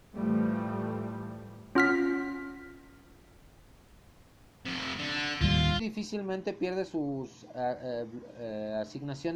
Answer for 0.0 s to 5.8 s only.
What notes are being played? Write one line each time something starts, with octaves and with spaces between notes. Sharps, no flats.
A2 E3 F3 G3 A3
C#4 F4 F#5 F6 A#6 B6
F2 C3
D3
D1 D#2 G3 F4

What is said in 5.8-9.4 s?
difícilmente pierde su eh, asignación